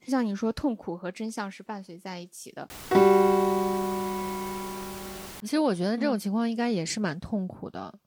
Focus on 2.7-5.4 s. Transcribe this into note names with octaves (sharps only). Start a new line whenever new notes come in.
G3 F#4